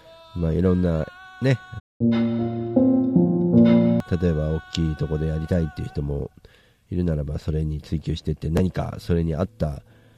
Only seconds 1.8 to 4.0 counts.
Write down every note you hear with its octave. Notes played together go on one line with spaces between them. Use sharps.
A#2
F4
C4
F3
A#2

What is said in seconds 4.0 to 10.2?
例えば大きいとこでやりたいっていう人もいるならばそれに追求してって何かそれに合った